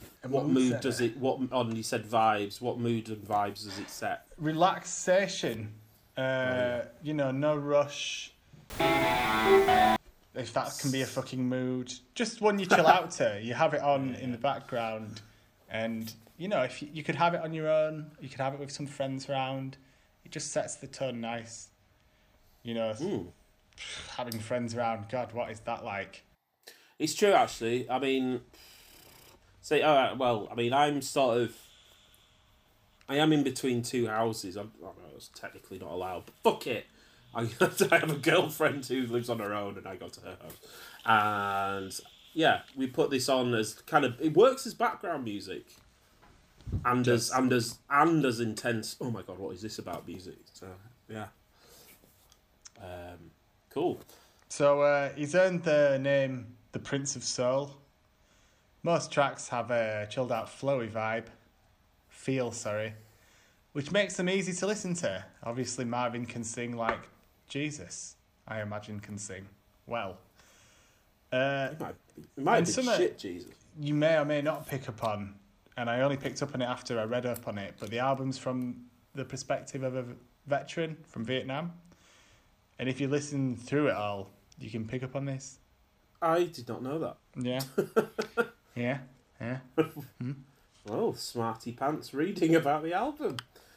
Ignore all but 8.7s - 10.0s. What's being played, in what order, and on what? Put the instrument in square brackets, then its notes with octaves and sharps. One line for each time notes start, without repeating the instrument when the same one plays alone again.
[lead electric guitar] C#3 [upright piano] E4
[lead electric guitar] B2
B2
A2
[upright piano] G4
[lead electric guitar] A2 [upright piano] F#5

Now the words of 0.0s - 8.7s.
A what mood mood setter. does it? What on? You said vibes. What mood and vibes does it set? relaxation. Uh, yeah. You know, no rush.